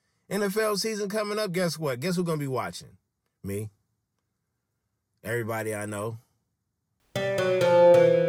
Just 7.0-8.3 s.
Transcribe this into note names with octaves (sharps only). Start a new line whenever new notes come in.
G3
F#3
F3
E3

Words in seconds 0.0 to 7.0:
NFL season coming up. Guess what? Guess who's gonna be watching? Me. Everybody I know.